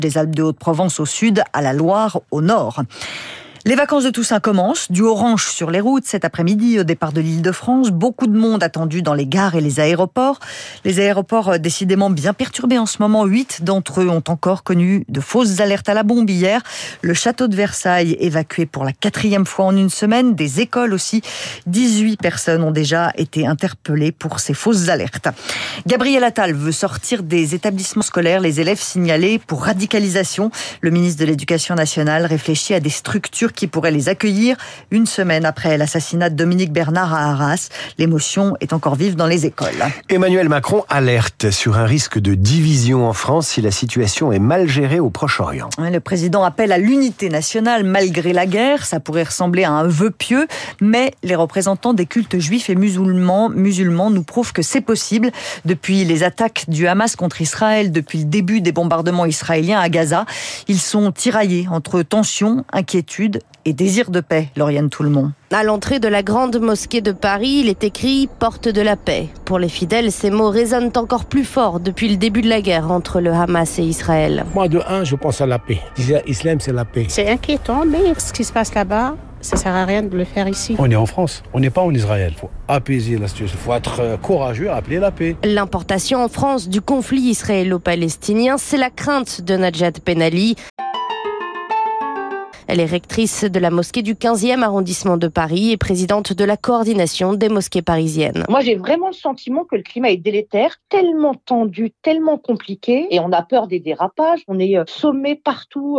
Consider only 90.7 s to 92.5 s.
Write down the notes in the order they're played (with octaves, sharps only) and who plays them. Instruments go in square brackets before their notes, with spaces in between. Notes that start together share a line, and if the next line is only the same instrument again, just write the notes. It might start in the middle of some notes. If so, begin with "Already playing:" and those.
[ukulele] F4 G5
A4 B5
A4 A#5
G#4
F4
F4
A4 A5
A4
C#4
G4
G4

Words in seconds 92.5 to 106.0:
Elle est rectrice de la mosquée du 15e arrondissement de Paris et présidente de la coordination des mosquées parisiennes. Moi, j'ai vraiment le sentiment que le climat est délétère, tellement tendu, tellement compliqué, et on a peur des dérapages. On est euh, sommé partout.